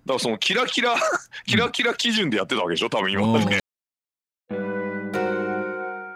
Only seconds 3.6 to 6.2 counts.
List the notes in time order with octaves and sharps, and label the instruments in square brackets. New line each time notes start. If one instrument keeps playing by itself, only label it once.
[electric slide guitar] G#2 G3 [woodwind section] B4
[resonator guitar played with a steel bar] F#4 C5 [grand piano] A#4 [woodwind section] F#5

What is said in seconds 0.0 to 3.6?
らそのキラキラキラキラ基準でやってたわけでしょ多分今。まで。